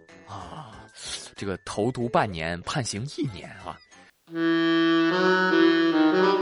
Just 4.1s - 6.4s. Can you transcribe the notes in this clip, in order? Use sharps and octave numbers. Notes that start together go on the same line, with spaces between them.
E3
F#3
E3
D#3
F#3
G3